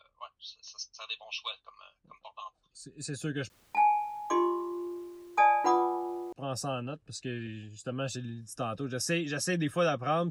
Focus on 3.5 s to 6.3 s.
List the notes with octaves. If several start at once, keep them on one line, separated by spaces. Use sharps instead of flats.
G#5 A5
F4 G4 D#5 C6 D6
D5 D#5 G#5 A5 D#6
F4 B4 F#5 B5 D6 D#6